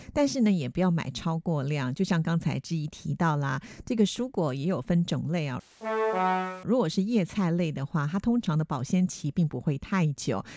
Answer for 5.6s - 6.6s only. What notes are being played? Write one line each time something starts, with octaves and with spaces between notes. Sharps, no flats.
A3
F#3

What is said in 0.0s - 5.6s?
但是呢，也不要买超过量。就像刚才志怡提到啦，这个蔬果也有分种类啊。